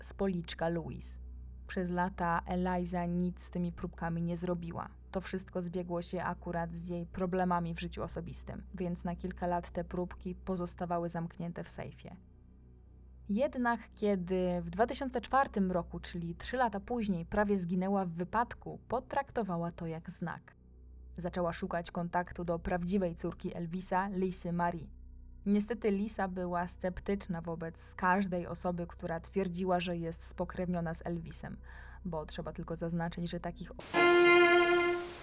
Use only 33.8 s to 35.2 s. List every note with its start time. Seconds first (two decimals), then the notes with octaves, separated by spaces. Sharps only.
33.94 F4